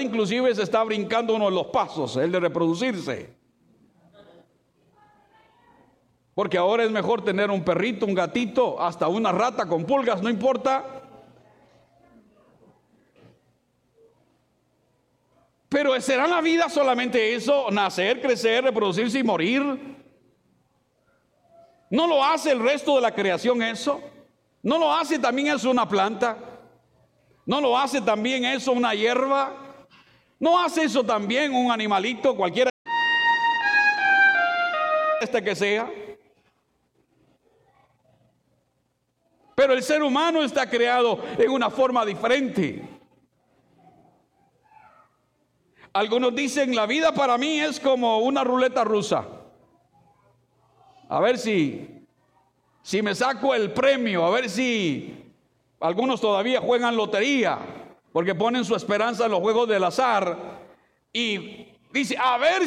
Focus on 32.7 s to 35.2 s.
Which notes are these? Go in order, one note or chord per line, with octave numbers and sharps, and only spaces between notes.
A#5
G#5
G5
F5
D#5